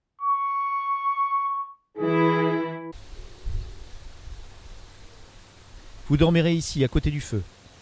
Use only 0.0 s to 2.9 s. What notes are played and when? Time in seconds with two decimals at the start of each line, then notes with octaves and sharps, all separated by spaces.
0.22 C#6
1.98 E3 E4 G#4